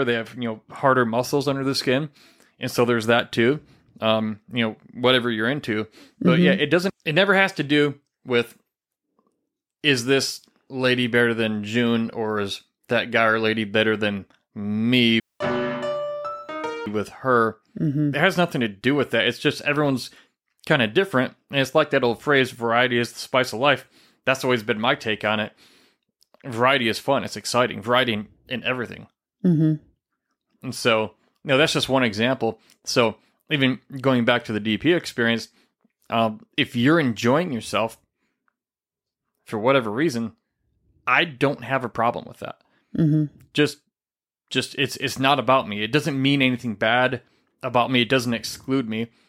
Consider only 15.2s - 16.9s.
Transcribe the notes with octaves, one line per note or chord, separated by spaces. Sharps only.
D2 B2 D5
D5
E6
D#4
A#4